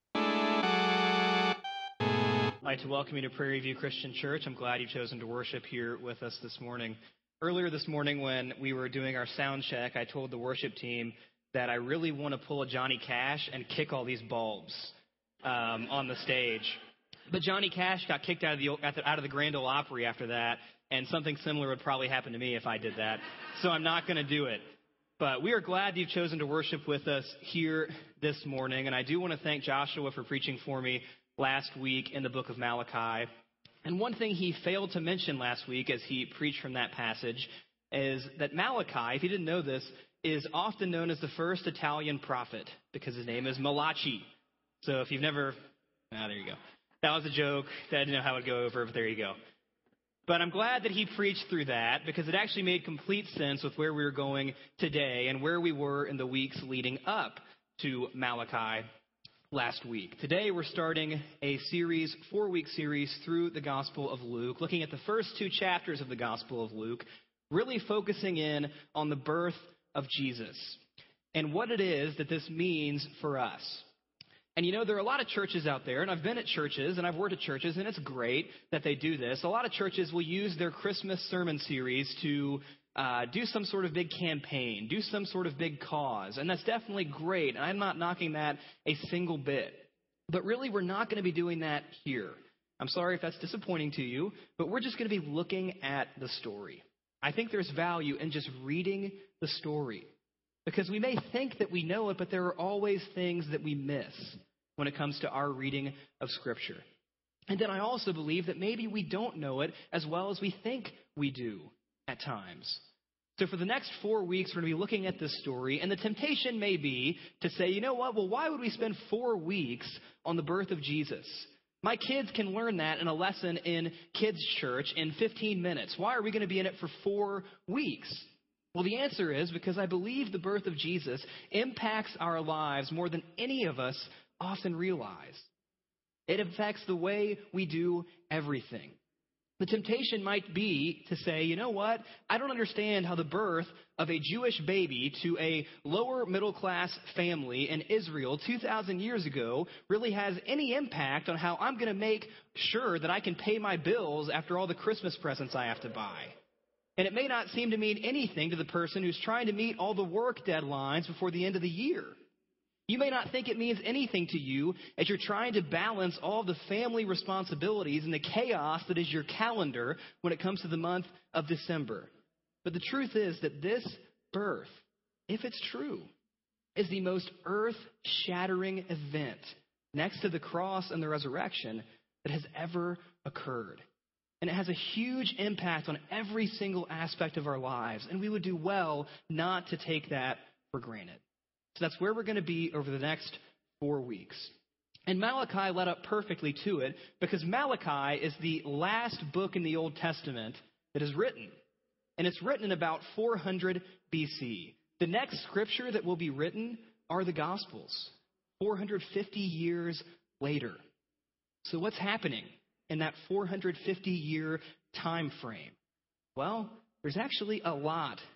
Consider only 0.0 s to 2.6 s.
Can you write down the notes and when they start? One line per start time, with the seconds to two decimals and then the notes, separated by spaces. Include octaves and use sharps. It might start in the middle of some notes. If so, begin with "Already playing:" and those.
0.15 G#3 A3 D4 E4
0.63 F#3 G#3 A4 F#5 D6
1.64 G5
2.00 G#2 B2 A3 G#4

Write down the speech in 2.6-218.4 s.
I'd like to welcome you to Prairie View Christian Church. I'm glad you've chosen to worship here with us this morning. Earlier this morning, when we were doing our sound check, I told the worship team that I really want to pull a Johnny Cash and kick all these bulbs um, on the stage. But Johnny Cash got kicked out of the out of the Grand Ole Opry after that, and something similar would probably happen to me if I did that. So I'm not going to do it. But we are glad you've chosen to worship with us here this morning. And I do want to thank Joshua for preaching for me last week in the book of Malachi. And one thing he failed to mention last week as he preached from that passage is that Malachi, if you didn't know this, is often known as the first Italian prophet because his name is Malachi. So if you've never, ah, there you go. That was a joke. I didn't know how it would go over, but there you go. But I'm glad that he preached through that because it actually made complete sense with where we were going today and where we were in the weeks leading up to Malachi last week. Today we're starting a series, four week series through the Gospel of Luke, looking at the first two chapters of the Gospel of Luke, really focusing in on the birth of Jesus and what it is that this means for us. And you know, there are a lot of churches out there, and I've been at churches and I've worked at churches, and it's great that they do this. A lot of churches will use their Christmas sermon series to uh, do some sort of big campaign, do some sort of big cause, and that's definitely great. And I'm not knocking that a single bit. But really, we're not going to be doing that here. I'm sorry if that's disappointing to you, but we're just going to be looking at the story. I think there's value in just reading the story. Because we may think that we know it, but there are always things that we miss when it comes to our reading of Scripture. And then I also believe that maybe we don't know it as well as we think we do at times. So for the next four weeks, we're going to be looking at this story, and the temptation may be to say, you know what, well, why would we spend four weeks on the birth of Jesus? My kids can learn that in a lesson in kids' church in 15 minutes. Why are we going to be in it for four weeks? Well, the answer is because I believe the birth of Jesus impacts our lives more than any of us often realize. It affects the way we do everything. The temptation might be to say, you know what? I don't understand how the birth of a Jewish baby to a lower middle class family in Israel 2,000 years ago really has any impact on how I'm going to make sure that I can pay my bills after all the Christmas presents I have to buy. And it may not seem to mean anything to the person who's trying to meet all the work deadlines before the end of the year. You may not think it means anything to you as you're trying to balance all the family responsibilities and the chaos that is your calendar when it comes to the month of December. But the truth is that this birth, if it's true, is the most earth shattering event next to the cross and the resurrection that has ever occurred. And it has a huge impact on every single aspect of our lives. And we would do well not to take that for granted. So that's where we're going to be over the next four weeks. And Malachi led up perfectly to it because Malachi is the last book in the Old Testament that is written. And it's written in about 400 BC. The next scripture that will be written are the Gospels, 450 years later. So what's happening? In that 450 year time frame? Well, there's actually a lot